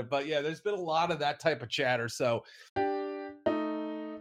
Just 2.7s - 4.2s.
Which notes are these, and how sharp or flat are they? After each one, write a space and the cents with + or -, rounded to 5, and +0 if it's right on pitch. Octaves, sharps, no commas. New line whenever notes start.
D4 +0 G4 +0
A3 +0 D#4 +0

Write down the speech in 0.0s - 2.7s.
it, but yeah, there's been a lot of that type of chatter. So